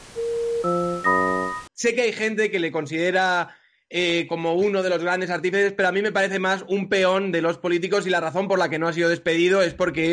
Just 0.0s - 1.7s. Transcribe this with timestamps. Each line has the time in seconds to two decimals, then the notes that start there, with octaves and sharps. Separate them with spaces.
0.17 A#4
0.64 F3 E6
1.04 F#2 B5 D#6 A#6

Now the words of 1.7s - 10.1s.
Sé que hay gente que le considera eh, como uno de los grandes artífices, pero a mí me parece más un peón de los políticos y la razón por la que no ha sido despedido es porque